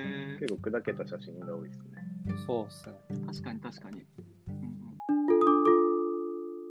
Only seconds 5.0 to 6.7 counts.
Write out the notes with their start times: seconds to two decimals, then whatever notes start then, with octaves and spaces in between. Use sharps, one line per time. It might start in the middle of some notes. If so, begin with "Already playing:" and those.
Already playing: G#5
5.09 D4
5.28 F4 A4
5.41 D#6
5.47 D4 D6
5.65 F4 A4 D6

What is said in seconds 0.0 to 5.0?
結構砕けた写真が多いですね。そうっすね。確かに確かに。